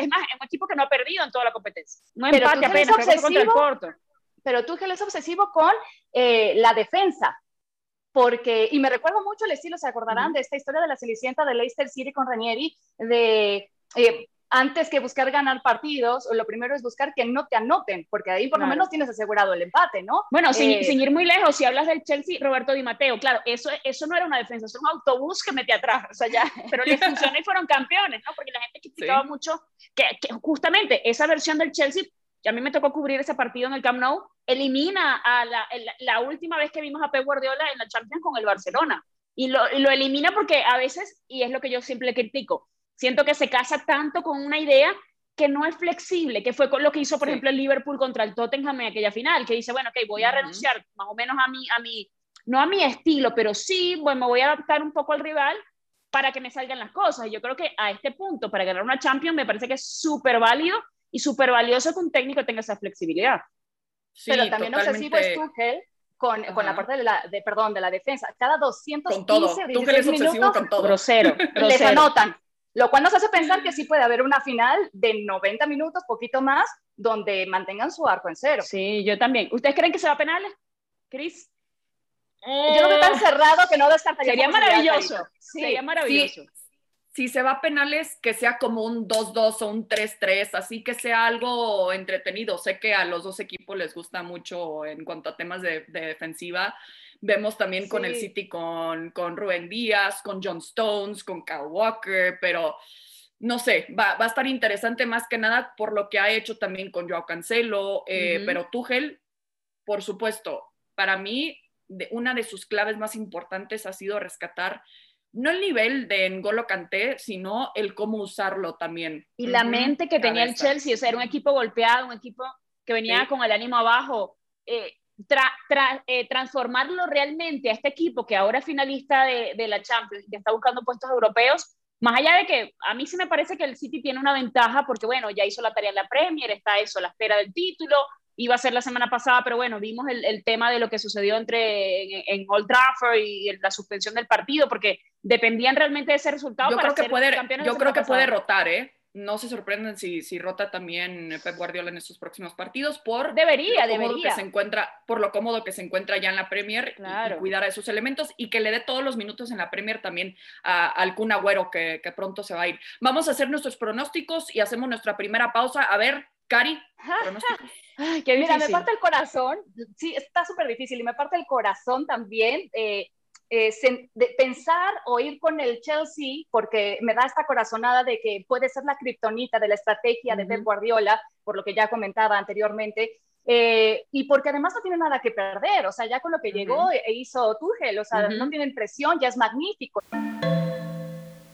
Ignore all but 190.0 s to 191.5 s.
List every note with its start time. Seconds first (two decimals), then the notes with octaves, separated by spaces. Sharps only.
190.12 A3 D4
190.42 E3 C5 E5